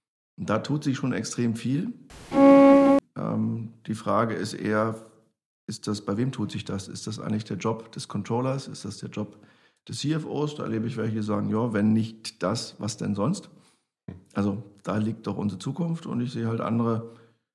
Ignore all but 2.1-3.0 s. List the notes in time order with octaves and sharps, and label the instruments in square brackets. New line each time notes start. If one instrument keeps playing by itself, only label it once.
[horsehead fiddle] C#4